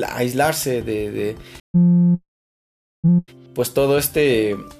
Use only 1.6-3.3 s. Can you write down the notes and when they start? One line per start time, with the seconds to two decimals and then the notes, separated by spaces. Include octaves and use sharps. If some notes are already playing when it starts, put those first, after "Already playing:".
1.74 F3
3.04 E3
3.08 F3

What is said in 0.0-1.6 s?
aislarse de, de